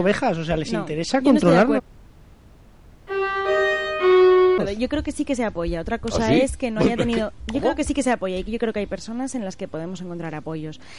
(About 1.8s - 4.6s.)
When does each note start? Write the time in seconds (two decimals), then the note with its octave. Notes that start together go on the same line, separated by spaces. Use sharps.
3.09 G4
3.48 D#5
4.01 F#4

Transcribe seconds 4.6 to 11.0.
acuerdo. Yo creo que sí que se apoya. Otra cosa ¿Ah, sí? es que no haya tenido. Yo creo que sí que se apoya y yo creo que hay personas en las que podemos encontrar apoyos.